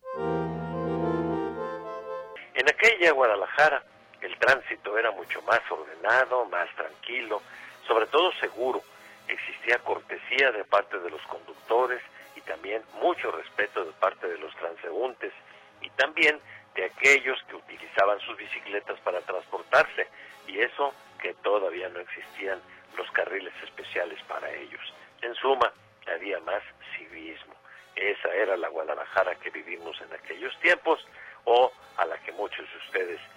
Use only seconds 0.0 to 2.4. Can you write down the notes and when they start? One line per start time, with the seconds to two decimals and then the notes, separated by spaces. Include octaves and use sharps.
0.05 C5
0.15 E2 E3 A#3 G4 A#4
0.58 A#4
0.71 C5
0.84 G4 A#4
1.00 F4 A4
1.28 G4 A#4
1.56 A4 C5
1.84 C5 E5
2.06 A4 C5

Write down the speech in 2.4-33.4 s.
En aquella Guadalajara el tránsito era mucho más ordenado, más tranquilo, sobre todo seguro. Existía cortesía de parte de los conductores y también mucho respeto de parte de los transeúntes y también de aquellos que utilizaban sus bicicletas para transportarse y eso que todavía no existían los carriles especiales para ellos. En suma, había más civismo. Esa era la Guadalajara que vivimos en aquellos tiempos o a la que muchos de ustedes